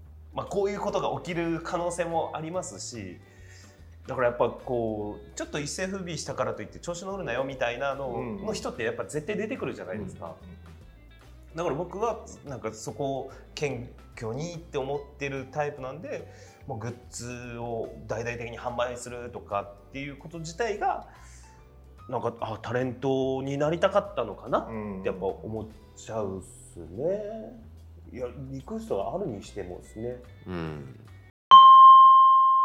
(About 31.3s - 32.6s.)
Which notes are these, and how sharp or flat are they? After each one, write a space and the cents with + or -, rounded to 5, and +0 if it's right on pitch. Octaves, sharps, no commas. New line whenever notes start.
C6 +20